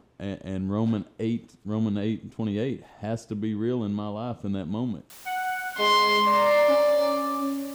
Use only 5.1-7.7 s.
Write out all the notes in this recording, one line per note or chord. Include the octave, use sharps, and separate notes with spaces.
F#5
G#3 C6
D5 A#5
C#4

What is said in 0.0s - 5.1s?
and, and Roman eight, Roman eight and twenty eight has to be real in my life in that moment.